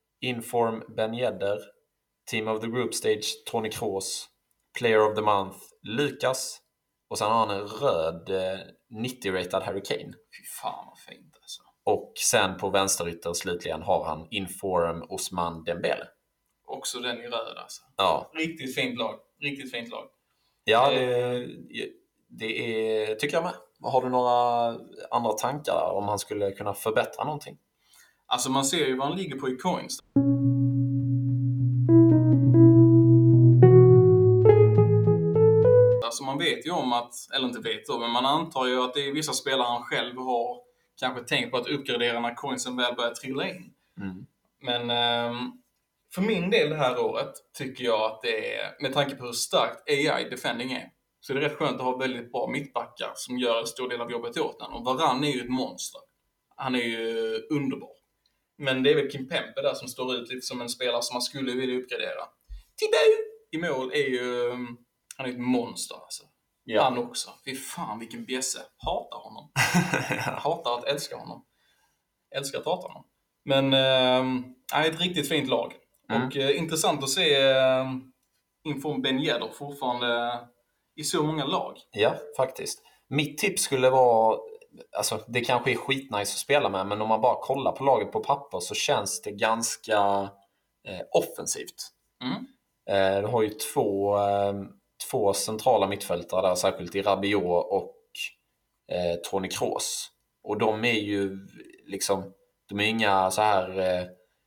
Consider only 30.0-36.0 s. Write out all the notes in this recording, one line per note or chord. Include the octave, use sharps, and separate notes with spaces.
B2 C#4
B2
B2
B2
B2
B2
B2 E4
D#4
B2
C#4
B2
E4
B2
B2
B2
E3 F#4
A2
A2
A4
A2 G#4
E3 G#4
E3 G#4
A2 A4
A2 B4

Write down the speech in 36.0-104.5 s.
Alltså man vet ju om att, eller inte vet då, men man antar ju att det är vissa spelare han själv har kanske tänkt på att uppgradera när coinsen väl börjar trilla in. Mm. Men ehm, för min del det här året tycker jag att det är, med tanke på hur starkt AI defending är, så är det rätt skönt att ha väldigt bra mittbackar som gör en stor del av jobbet åt en. Och Varann är ju ett monster. Han är ju underbar. Men det är väl Kim Pempe där som står ut lite som en spelare som man skulle vilja uppgradera. Thibaut i mål är ju... um, Han är ett monster alltså. Han också. Fy fan vilken bjässe. Hatar honom. Hatar att älska honom. Älskar att hata honom. Men eh, är ett riktigt fint lag. Mm. Och eh, intressant att se eh, inför Ben Yedder fortfarande i så många lag. Ja, faktiskt. Mitt tips skulle vara, alltså det kanske är skitnice att spela med, men om man bara kollar på laget på papper så känns det ganska eh, offensivt. Mm. Eh, du har ju två, eh, två centrala mittfältare där, särskilt i Rabiot och eh, Toni Kroos. Och de är ju liksom, de är inga så här eh,